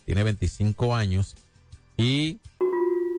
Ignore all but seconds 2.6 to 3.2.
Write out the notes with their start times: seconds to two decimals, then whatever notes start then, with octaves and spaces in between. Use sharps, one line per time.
2.61 F#4
2.73 F4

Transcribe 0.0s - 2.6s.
Tiene 25 años. Y